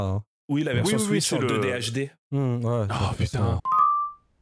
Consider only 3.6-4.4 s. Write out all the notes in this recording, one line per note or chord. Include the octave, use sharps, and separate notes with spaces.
C6
D#6
D6